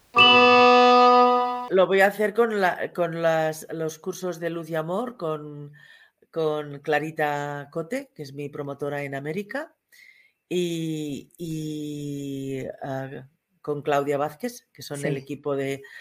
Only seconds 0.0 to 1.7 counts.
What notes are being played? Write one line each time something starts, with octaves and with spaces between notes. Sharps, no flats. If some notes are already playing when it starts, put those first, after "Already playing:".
B3 D6 E7 F#7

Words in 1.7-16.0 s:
Lo, voy a hacer con, la, con las, los cursos de luz y amor, con, con Clarita Cote, que es mi promotora en América, y, ah, con Claudia Vázquez, que son el equipo de